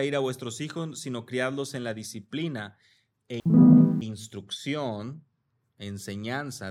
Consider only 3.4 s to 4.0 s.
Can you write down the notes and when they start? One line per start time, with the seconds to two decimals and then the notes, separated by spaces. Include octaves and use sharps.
3.46 E3
3.50 A3
3.54 B3
3.58 G3
3.62 D#3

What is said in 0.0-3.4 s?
a ir a vuestros hijos, sino criadlos en la disciplina e